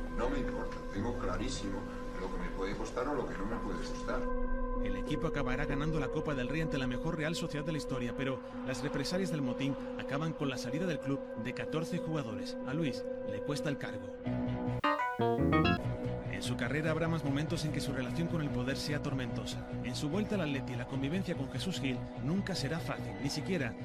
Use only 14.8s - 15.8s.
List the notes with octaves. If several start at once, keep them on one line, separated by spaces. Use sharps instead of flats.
D4 C5 D5 D#5 A#5
B4 F#5
A#2 A#3
E2 C#3
E2 D#3 D#5 C#6
A1 F2 F4 E6 F6 G#6